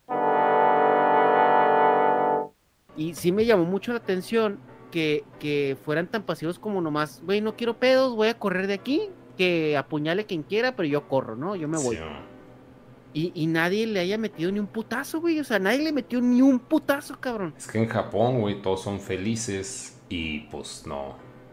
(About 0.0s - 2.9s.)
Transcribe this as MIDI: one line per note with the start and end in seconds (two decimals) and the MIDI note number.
0.11 2.41 43
0.11 2.41 50
0.11 2.41 51
0.11 2.41 59
0.11 2.41 69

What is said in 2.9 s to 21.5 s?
Y sí me llamó mucho la atención que, que fueran tan pasivos como nomás, güey, no quiero pedos, voy a correr de aquí, que apuñale quien quiera, pero yo corro, ¿no? Yo me voy. Simón. Y, y nadie le haya metido ni un putazo, güey. O sea, nadie le metió ni un putazo, cabrón. Es que en Japón, güey, todos son felices y pues no,